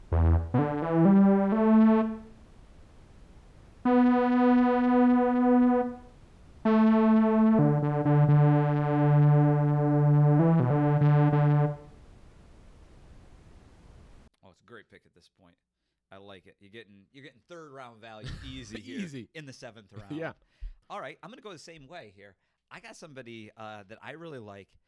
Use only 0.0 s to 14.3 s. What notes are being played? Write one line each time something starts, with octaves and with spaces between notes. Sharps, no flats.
E2
B2
D3
E3
G3
A3
B3
A3
D3
D3
D3
D3
E3
B2
D3
D3
D3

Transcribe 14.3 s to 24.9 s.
Oh, it's a great pick at this point. I like it. You're getting you're getting third round value easy here Easy. in the seventh round. Yeah. All right, I'm gonna go the same way here. I got somebody uh, that I really like.